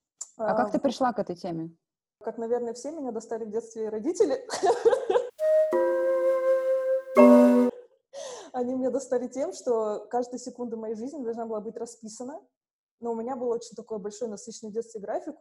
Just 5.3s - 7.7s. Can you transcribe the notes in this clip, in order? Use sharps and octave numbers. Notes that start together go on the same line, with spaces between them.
D#5
F4 C5
B3 G4 D5 A#5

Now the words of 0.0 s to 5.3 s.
А, а как ты пришла к этой теме? Как, наверное, все меня достали в детстве родители.